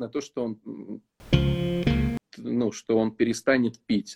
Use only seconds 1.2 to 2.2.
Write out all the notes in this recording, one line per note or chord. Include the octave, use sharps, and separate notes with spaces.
C#2 C#3 F3
C#2 C#3 A#3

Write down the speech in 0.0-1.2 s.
на то, что он,